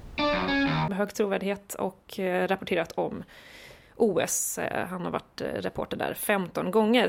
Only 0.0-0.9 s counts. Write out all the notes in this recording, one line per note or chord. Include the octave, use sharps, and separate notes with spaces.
D4
F#2
C#4
D#2